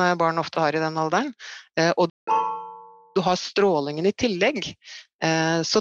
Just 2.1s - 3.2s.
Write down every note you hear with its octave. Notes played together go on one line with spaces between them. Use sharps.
A#4 A5 B5 C#6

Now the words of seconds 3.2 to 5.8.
du har strålingen i tillegg, så